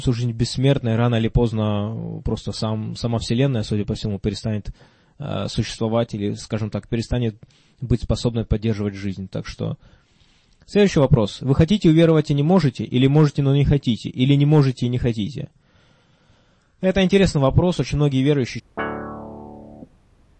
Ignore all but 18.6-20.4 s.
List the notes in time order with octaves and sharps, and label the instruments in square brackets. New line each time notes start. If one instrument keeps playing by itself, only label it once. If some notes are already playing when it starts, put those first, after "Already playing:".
[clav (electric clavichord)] D2 A2 D3 F#3 C#5 F#5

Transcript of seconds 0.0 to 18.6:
жизнь бессмертной, рано или поздно просто сам, сама Вселенная, судя по всему, перестанет э, существовать или, скажем так, перестанет быть способной поддерживать жизнь. Так что следующий вопрос. Вы хотите уверовать и не можете, или можете, но не хотите, или не можете и не хотите? Это интересный вопрос. Очень многие верующие